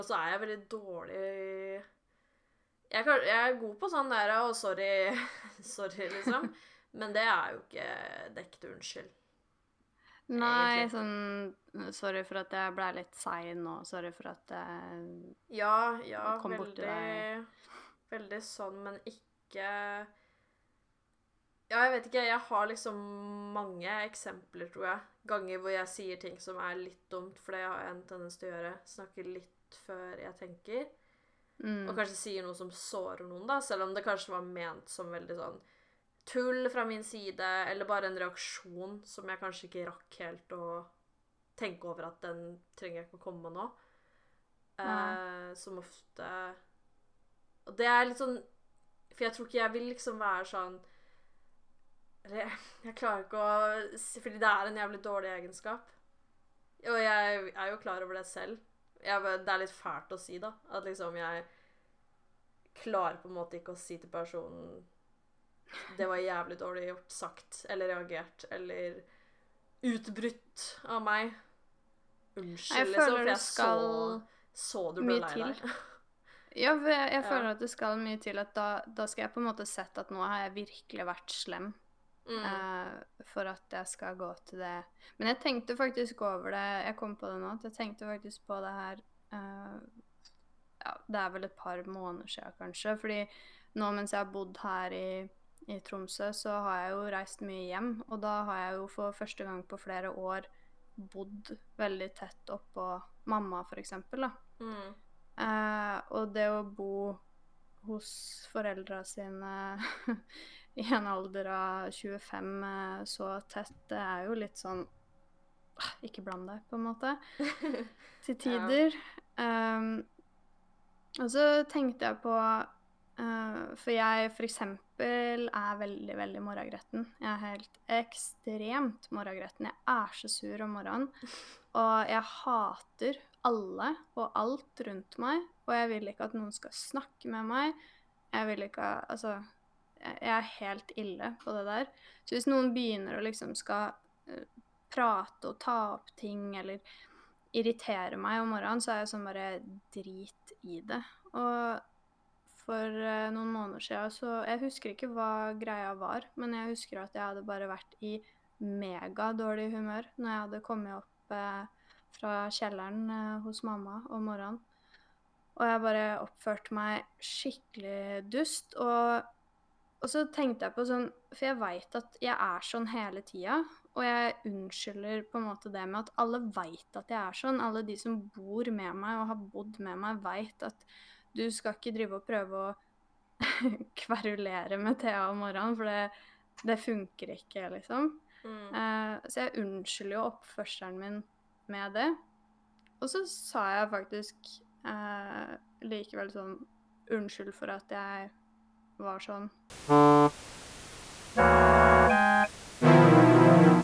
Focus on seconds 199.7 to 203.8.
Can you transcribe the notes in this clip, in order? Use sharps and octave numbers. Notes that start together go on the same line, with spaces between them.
D3
D2 E3 A#3 F#4 C#5
G#3 G5 G#5
B2 D#3 F3 E4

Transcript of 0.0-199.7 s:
Og så er jeg veldig dårlig Jeg, kan, jeg er god på sånn der og sorry, sorry, liksom. Men det er jo ikke det unnskyld. Nei, Egentlig. sånn Sorry for at jeg ble litt sein, og sorry for at jeg Ja, ja, Kom bort til deg. veldig sånn, men ikke Ja, jeg vet ikke. Jeg har liksom mange eksempler, tror jeg. Ganger hvor jeg sier ting som er litt dumt, for det har jeg en tendens til å gjøre. Snakke litt før jeg tenker. mm, Og kanskje sier noe som sårer noen, da, selv om det kanskje var ment som veldig sånn tull fra min side, eller bare en reaksjon som jeg kanskje ikke rakk helt å tenke over at den trenger ikke å komme nå. Eh, som ofte Og det er litt sånn For jeg tror ikke jeg vil liksom være sånn eller jeg, klarer ikke å Fordi det er en jævlig dårlig egenskap. Og jeg er jo klar over det selv. Jeg, det er litt fælt å si, da. At liksom jeg klarer på en måte ikke å si til personen Det var jævlig dårlig gjort, sagt eller reagert eller utbrutt av meg. Unnskyld, Jeg liksom, føler for jeg skal så, så du ble lei deg. Ja, jeg, jeg Ja. føler at det skal mye til at da, da skal jeg på en måte sett at nå har jeg virkelig vært slem. Mm. Uh, for at jeg skal gå til det. Men jeg tenkte faktisk over det Jeg kom på det nå. at Jeg tenkte faktisk på det her uh, ja, Det er vel et par måneder siden, kanskje. Fordi nå mens jeg har bodd her i, i Tromsø, så har jeg jo reist mye hjem. Og da har jeg jo for første gang på flere år bodd veldig tett oppå mamma, eksempel. Mm. Uh, og det å bo hos foreldra sine i en alder av 25 eh, så tett, det er jo litt sånn ah, Ikke bland deg, på en måte. Til tider. Um, og så tenkte jeg på uh, For jeg eksempel er veldig, veldig morgengretten. Jeg er helt ekstremt morgengretten. Jeg er så sur om morgenen. Og jeg hater alle og alt rundt meg. Og jeg vil ikke at noen skal snakke med meg. Jeg vil ikke Altså, jeg er helt ille på det der. Så hvis noen begynner å liksom skal eh, prate og ta opp ting eller irritere meg om morgenen, så er jeg sånn bare drit i det. Og for eh, noen måneder siden så Jeg husker ikke hva greia var, men jeg husker at jeg hadde bare vært i megadårlig humør når jeg hadde kommet opp eh, fra kjelleren eh, hos mamma om morgenen. Og jeg bare oppførte meg skikkelig dust. Og, og så tenkte jeg på sånn For jeg veit at jeg er sånn hele tida. Og jeg unnskylder på en måte det med at alle veit at jeg er sånn. Alle de som bor med meg og har bodd med meg, veit at du skal ikke drive og prøve å kverulere med Thea om morgenen, for det, det funker ikke, liksom. Mm. Uh, så jeg unnskylder jo oppførselen min med det. Og så sa jeg faktisk eh, likevel sånn unnskyld for at jeg var sånn.